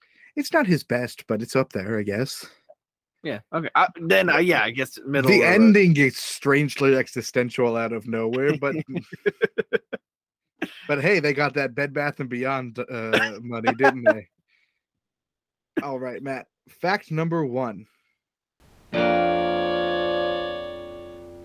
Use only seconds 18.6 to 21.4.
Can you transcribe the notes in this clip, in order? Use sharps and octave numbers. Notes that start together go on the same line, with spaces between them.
F2 F3 A#3 D4 C#5 D5